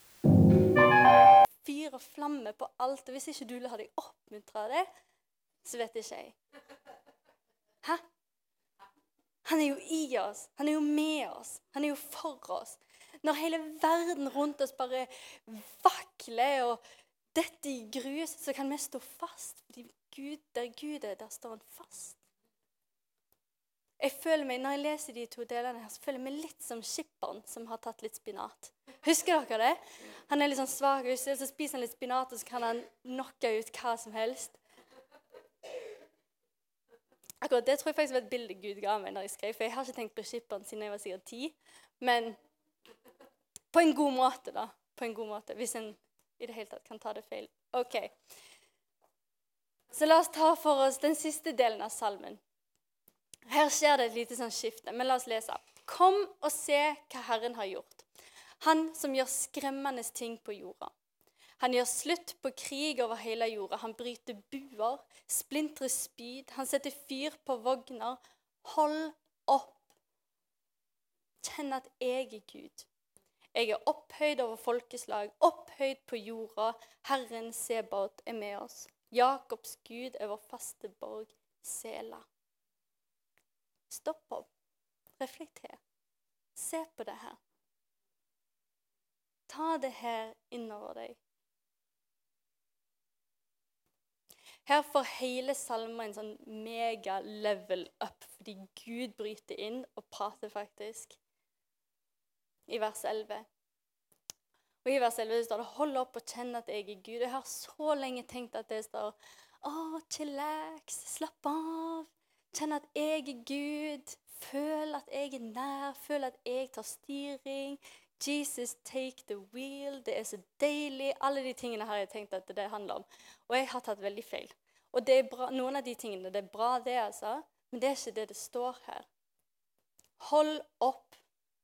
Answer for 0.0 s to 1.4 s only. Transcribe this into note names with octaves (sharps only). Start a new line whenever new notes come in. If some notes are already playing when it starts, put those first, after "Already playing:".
G#1 F2 D#3
F#4
B2 D5 C6
G#5
D5 F5 G5 C6